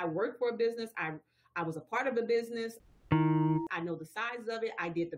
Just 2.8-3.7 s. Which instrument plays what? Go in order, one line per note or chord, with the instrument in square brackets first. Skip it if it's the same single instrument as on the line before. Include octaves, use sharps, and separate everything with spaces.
[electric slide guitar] D#3 [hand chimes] E4 A#5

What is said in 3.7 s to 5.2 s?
I know the size of it, I did the